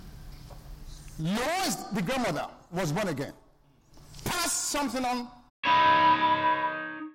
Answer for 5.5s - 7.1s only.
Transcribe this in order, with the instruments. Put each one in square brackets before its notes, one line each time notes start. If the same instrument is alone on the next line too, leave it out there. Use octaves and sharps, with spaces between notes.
[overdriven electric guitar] D#4 C#5 [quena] B5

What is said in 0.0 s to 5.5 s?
Lois, the grandmother, was born again. Passed something on